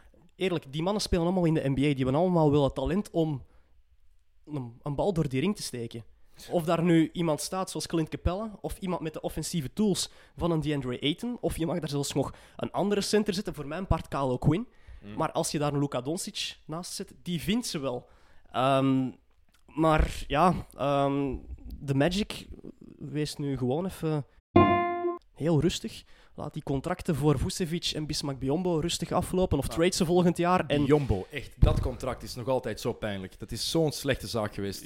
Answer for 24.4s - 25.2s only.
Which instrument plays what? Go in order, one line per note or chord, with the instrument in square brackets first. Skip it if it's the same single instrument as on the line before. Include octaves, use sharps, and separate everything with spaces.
[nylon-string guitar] F4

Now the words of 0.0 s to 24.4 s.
eerlijk, die mannen spelen allemaal in de NBA. Die hebben allemaal wel het talent om een, een bal door die ring te steken. Of daar nu iemand staat zoals Clint Capella, of iemand met de offensieve tools van een DeAndre Ayton, of je mag daar zelfs nog een andere center zetten, voor mijn part Carlo Quinn. Maar als je daar een Luka Doncic naast zet, die vindt ze wel. Ehm, maar ja, ehm, de Magic wees nu gewoon even